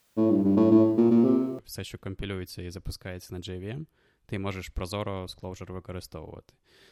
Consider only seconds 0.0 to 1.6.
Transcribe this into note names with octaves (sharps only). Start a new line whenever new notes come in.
A2
G2
G2
A2
A2
A#2
A#2
C3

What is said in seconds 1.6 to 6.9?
все, що компілюється і запускається на JVM, ти можеш прозоро з Clojure використовувати.